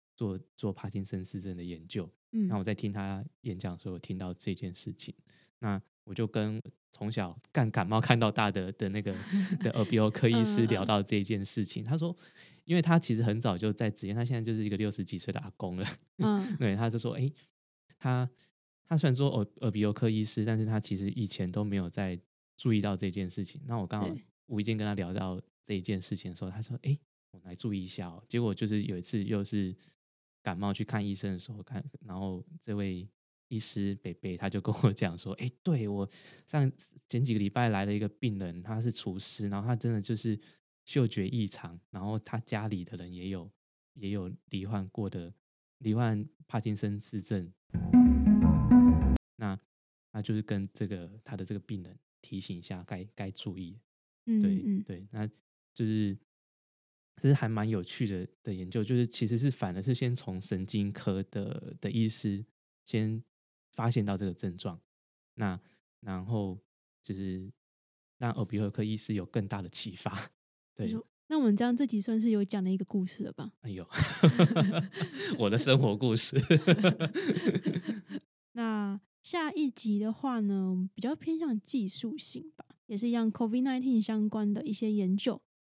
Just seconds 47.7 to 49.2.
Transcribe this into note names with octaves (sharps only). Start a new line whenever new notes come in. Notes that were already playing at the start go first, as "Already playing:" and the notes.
F1
B3
C#2
G#3
D#2
A#1
B3
D#2
C2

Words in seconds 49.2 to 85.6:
那他就是跟这个他的这个病人提醒一下该该注意，嗯对、嗯。对，那就是这是还蛮有趣的的研究，就是其实是反而是先从神经科的的医师先发现到这个症状，那然后就是让耳鼻喉科医师有更大的启发。对，那我们这样这集算是有讲了一个故事了吧？哎呦，我的生活故事。那下一集的话呢，比较偏向技术性吧，也是一样 COVID-19 相关的一些研究，